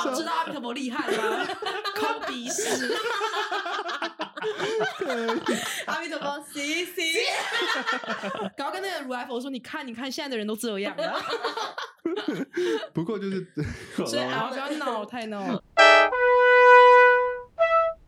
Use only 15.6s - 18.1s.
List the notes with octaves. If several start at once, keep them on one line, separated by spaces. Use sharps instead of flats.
D#4 G#4 A4 D5 E5 G5
B4
E5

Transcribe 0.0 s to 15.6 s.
道知道阿弥陀佛厉害吗？抠鼻屎，阿弥陀佛 C，然后跟那个如来佛说：“你看，你看，现在的人都这样了！不过就是，所以啊，不要闹，太闹了。